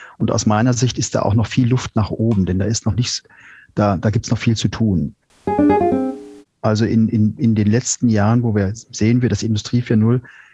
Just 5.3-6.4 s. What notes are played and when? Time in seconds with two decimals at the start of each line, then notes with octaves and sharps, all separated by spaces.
5.47 G#4
5.58 D4
5.69 G#4
5.81 F4
5.92 C4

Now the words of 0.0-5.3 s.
Und aus meiner Sicht ist da auch noch viel Luft nach oben, denn da ist noch nichts, da, da gibt es noch viel zu tun.